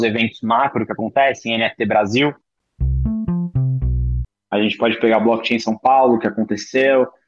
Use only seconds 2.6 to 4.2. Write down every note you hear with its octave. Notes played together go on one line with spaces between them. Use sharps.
C2
A3
F3
C3
B1